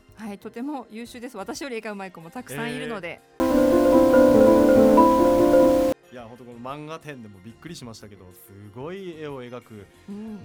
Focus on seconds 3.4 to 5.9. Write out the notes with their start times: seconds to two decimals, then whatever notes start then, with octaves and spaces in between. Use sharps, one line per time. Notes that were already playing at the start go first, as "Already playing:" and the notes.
Already playing: C4 E4 C5
3.50 B3 D4
3.58 C5
3.72 D4 F4
3.85 C5
3.92 C4 E4
4.13 B3 D4 C5
4.34 A3 C4
4.41 C5
4.46 E4
4.55 B3 D4
4.69 C5
4.75 A3 C4
4.88 D4
4.97 C4 E4 B5
5.17 D4 F4
5.25 C5
5.39 D4 F4
5.53 C5
5.60 C4 E4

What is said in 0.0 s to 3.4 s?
はい、とても優秀です。私より絵がうまい子もたくさんいるので、